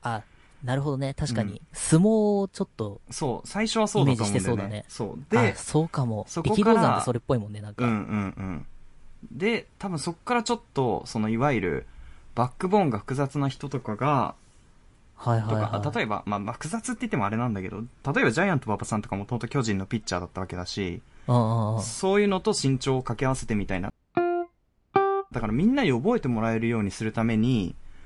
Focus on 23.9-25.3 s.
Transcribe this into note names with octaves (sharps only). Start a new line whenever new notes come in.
F4
G4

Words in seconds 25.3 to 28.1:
だからみんなに覚えてもらえるようにするために、